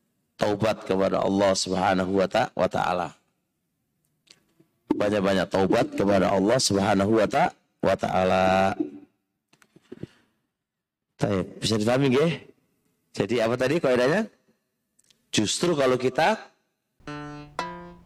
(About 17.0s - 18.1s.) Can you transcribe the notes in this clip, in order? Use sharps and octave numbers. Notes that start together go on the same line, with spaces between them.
D3
F3 E4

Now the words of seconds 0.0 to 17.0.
taubat kepada Allah Subhanahu wa taala. Banyak-banyak taubat kepada Allah Subhanahu wa taala. Bisa dipahami nggih? Jadi apa tadi kaidahnya? Justru kalau kita